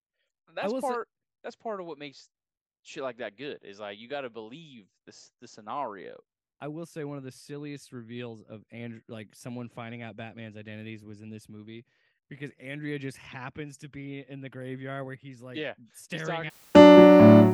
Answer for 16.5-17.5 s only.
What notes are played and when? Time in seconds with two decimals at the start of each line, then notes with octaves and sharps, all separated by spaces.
16.75 F#3 D4
16.97 F#3
17.20 A2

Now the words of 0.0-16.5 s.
that's will say- part. that's part of what makes shit like that good. Is like you got to believe this the scenario. I will say one of the silliest reveals of Andrew, like someone finding out Batman's identities, was in this movie because Andrea just happens to be in the graveyard where he's like Yeah, staring talking